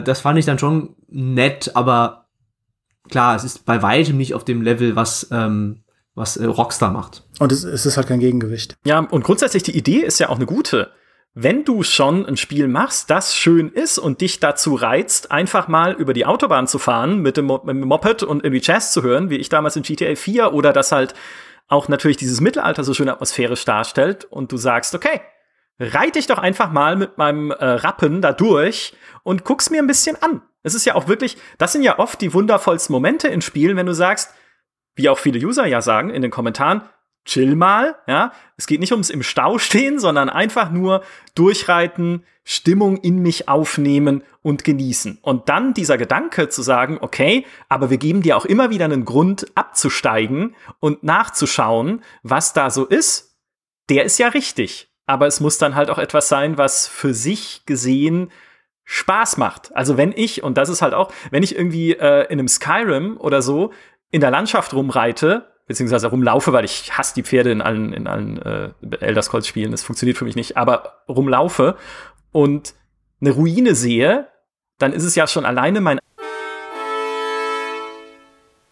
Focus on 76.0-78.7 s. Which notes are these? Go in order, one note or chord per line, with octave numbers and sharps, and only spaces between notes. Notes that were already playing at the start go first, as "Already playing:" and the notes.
D#4 G4 A4
C#4 E4 A4